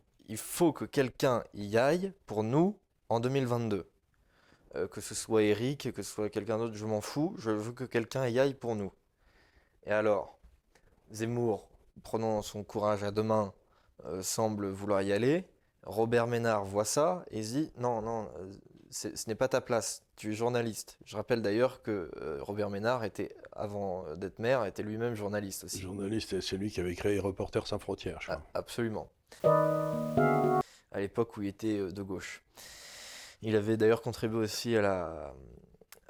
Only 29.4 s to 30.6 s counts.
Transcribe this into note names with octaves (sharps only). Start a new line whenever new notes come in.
D#3 A#4 B4 D5 D#5
A#3
D3 B3 F#4 G#4 E5 F5
F#4